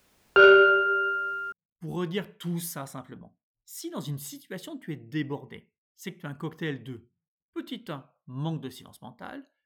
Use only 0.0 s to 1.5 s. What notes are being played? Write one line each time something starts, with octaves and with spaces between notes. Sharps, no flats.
G4 D5 F6 F#6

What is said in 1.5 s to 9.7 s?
Pour redire tout ça simplement, si dans une situation tu es débordé, c'est que tu as un cocktail de petit 1, manque de silence mental,